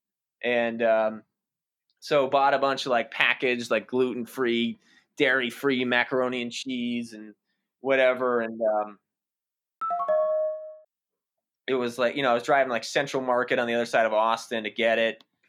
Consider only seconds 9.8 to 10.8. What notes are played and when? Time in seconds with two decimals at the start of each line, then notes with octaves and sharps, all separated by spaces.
9.81 E6
9.90 F5
9.99 C#6
10.08 D#5